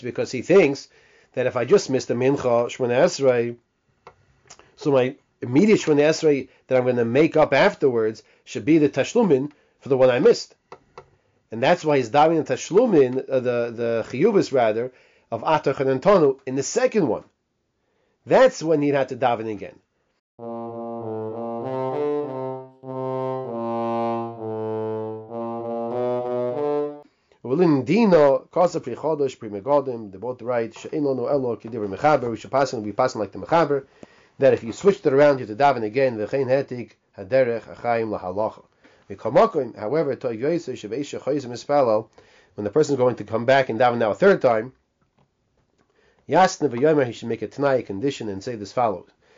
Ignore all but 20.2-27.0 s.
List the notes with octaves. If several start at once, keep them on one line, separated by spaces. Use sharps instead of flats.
A#2
A#2
A2
A#2
C3
D3
C3
C3
A#2
A2
A#2
A#2
B2
B2
D3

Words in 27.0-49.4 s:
Dino, Kasa Pri Chodosh, Pri Megodim, they both right, She'in Lono Elo, Kedivir Mechaber, we should pass and be passing like the Mechaber, that if you switched it around, you to daven again, V'chein Hetik, Haderech, Achayim, Lahalacha. V'kamokim, however, To Yoyse, Sheveisha, Choyzim, Ispalo, when the person is going to come back and daven now a third time, Yasna v'yomer, he should make a Tanai, condition, and say this follows.